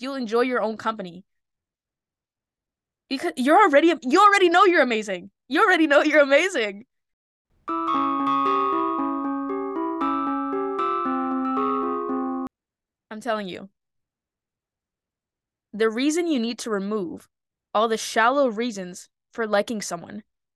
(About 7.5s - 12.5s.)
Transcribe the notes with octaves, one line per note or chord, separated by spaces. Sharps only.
E4 D6 E6
C#6 D#6
C#4
C#4
C#6 D#6
G4 C#6 D#6
E4
C#4
C#4
G4
E4
C#4 D6 E6
C#4
G4
F4 D6 E6
C4
C4
E6
G#4 C#6 D#6
F4
C4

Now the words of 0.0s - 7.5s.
You'll enjoy your own company. Because you're already you already know you're amazing. You already know you're amazing.